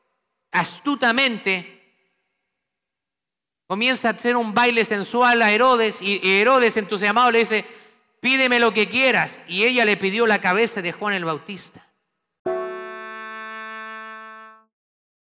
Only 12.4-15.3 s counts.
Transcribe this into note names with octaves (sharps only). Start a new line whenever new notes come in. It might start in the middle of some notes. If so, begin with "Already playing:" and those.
A3 F#4 E5